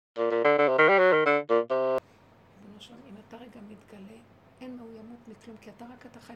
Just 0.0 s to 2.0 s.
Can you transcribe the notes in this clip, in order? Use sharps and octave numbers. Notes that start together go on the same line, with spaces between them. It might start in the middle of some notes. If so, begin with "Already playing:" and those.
A#2
A#2
D3
D3
C3
D#3
G3
F#3
D#3
D3
A#2
C3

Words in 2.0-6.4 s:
ריבונו שלום, אם אתה רגע מתגלה, אין מאוימות מכלום, כי אתה רק אתה חי